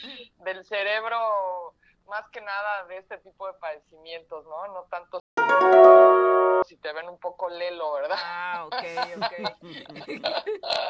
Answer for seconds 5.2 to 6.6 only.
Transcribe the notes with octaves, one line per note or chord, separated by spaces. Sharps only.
A#4
C#5
F#4
E5
D#5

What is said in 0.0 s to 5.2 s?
del cerebro más que nada de este tipo de padecimientos, ¿no? No tanto